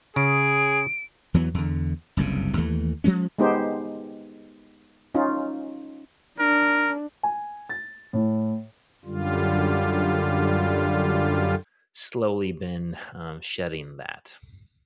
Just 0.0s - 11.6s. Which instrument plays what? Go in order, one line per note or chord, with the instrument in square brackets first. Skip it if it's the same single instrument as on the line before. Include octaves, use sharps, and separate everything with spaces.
[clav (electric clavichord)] C#3 [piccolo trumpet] G#4 [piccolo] D7
[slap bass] E2 E3 F#3 B3
E2 D3
F#1 C2 G2 C#3
D#2 E3 A3
F3 F#3 G#3 C#4
[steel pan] G#3 B3 D#4 G4 C5
C#4 D#4 F4
[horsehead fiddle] D4 [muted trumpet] A#4
[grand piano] G#5
A6
A2
[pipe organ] F#2 D3 G3 F4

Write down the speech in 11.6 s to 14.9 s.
slowly been um, shedding that.